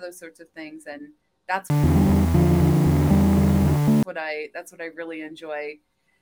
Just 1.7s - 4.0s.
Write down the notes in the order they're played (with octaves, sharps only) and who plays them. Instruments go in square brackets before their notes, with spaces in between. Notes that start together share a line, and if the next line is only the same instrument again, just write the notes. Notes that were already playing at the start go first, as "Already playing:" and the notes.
Already playing: [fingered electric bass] D3
E2
G3
E2
D3 F3
D3
E2
E2 G3
D3
D3
A3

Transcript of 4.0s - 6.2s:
what I, that's what I really enjoy.